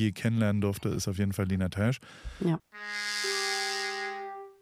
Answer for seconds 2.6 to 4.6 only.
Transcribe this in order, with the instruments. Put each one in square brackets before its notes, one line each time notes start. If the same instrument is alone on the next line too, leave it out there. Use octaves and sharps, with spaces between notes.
[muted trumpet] G#3
[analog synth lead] G4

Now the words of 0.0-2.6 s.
je kennenlernen durfte, ist auf jeden Fall Lina Tesch. Ja.